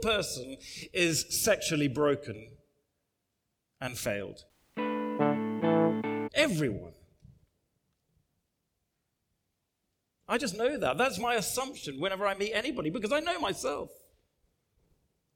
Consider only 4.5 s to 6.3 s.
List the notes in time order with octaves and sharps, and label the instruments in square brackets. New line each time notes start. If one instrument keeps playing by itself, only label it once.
[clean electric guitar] A3 D4 B4
[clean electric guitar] A2 A3 D4 A4 [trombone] D3
[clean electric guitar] A2 A3 D4 A4 [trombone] E3
[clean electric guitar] A2 A3 D4 A4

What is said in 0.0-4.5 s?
person is sexually broken and failed.